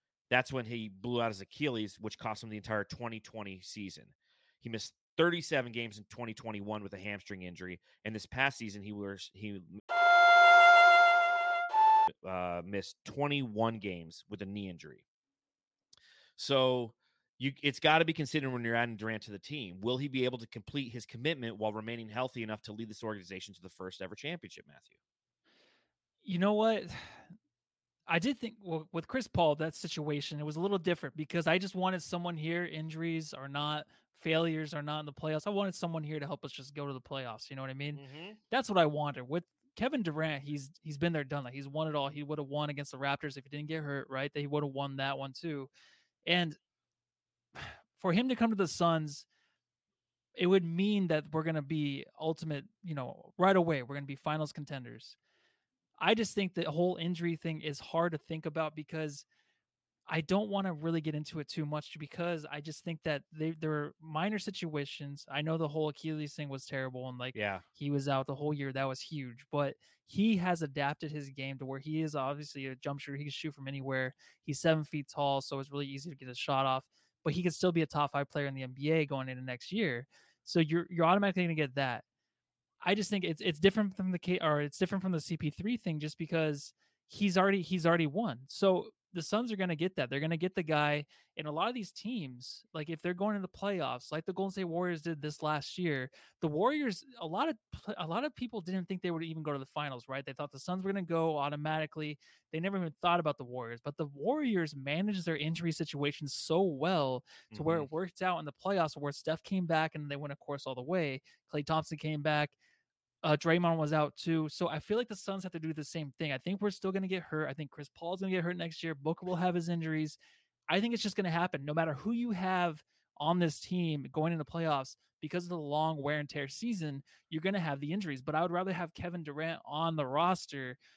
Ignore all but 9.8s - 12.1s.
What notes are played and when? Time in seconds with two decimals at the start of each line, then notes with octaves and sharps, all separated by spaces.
9.94 F5
11.72 A5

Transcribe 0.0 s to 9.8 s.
that's when he blew out his Achilles, which cost him the entire 2020 season. He missed 37 games in 2021 with a hamstring injury, and this past season he was he